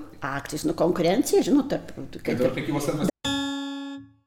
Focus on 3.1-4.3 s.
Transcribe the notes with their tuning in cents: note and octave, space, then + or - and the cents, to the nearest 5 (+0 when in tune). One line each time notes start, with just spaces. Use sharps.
C#4 +0 G#5 +45